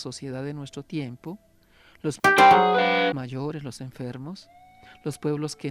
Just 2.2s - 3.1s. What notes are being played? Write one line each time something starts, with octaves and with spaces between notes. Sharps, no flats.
G4
G3 D4 C5 D5 G5
F#3 G#4
B4 F5